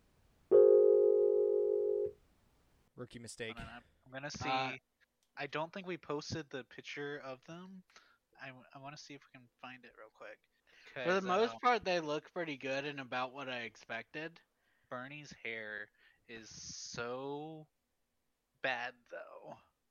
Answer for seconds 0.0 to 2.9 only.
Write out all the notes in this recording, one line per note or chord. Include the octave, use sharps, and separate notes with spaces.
F#4 G#4 A#4 C5